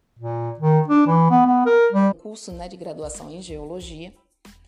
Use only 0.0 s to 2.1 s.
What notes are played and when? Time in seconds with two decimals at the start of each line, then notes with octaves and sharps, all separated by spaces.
0.19 A#2
0.59 D#3
0.88 D4
1.07 E3
1.30 B3
1.47 B3
1.66 A#4
1.92 G3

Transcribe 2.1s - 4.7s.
curso né, de graduação em Geologia,